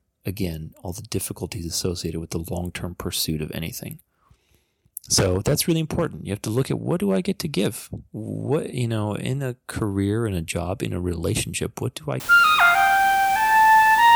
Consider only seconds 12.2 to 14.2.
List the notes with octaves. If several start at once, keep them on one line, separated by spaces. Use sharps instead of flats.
F6
D#6
F5
G5
A5
A#5